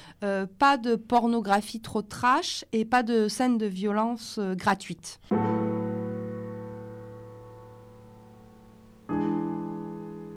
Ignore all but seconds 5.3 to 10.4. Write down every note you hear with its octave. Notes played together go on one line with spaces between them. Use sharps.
A2 F#3 B3 F#4 A4
E3 G#3 D4 G#4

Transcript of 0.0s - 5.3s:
euh, pas de pornographie trop trash et pas de scènes de violence euh, gratuites.